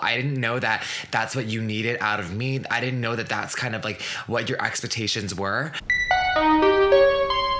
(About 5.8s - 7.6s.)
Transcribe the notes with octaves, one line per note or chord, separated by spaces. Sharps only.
B6
F#5
D#4
G4
C#5
C6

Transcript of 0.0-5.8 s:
I didn't know that that's what you needed out of me. I didn't know that that's kind of like what your expectations were.